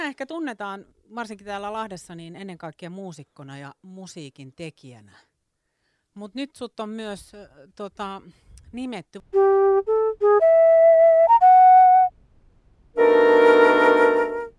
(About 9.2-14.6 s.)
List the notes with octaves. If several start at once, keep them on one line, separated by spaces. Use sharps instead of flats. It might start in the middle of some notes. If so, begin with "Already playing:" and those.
G4
A4
G#4
E5
A#5
F#5
B2 A3 D4 D#4 A#4